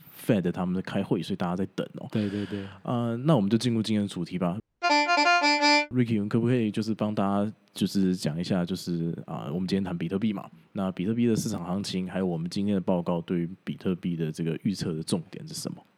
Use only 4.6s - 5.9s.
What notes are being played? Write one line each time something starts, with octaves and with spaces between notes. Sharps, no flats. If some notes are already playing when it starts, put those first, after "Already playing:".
F4
D4
F4
D4
F4
D4
D4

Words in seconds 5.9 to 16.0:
Ricky，可不可以就是帮大家就是讲一下，就是啊，我们今天谈比特币嘛？那比特币的市场行情，还有我们今天的报告对于比特币的这个预测的重点是什么？